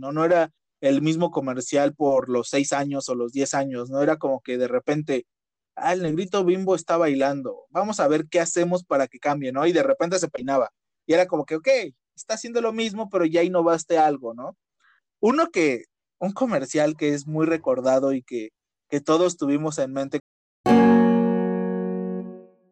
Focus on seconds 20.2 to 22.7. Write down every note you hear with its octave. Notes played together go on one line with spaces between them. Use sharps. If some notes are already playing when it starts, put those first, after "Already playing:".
F#3 A#3 C#4 F#4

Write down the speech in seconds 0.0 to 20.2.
¿no? No era el mismo comercial por los seis años o los diez años, ¿no? Era como que de repente, ah, el negrito bimbo está bailando, vamos a ver qué hacemos para que cambie, ¿no? Y de repente se peinaba. Y era como que, ok, está haciendo lo mismo, pero ya innovaste algo, ¿no? Uno que, un comercial que es muy recordado y que, que todos tuvimos en mente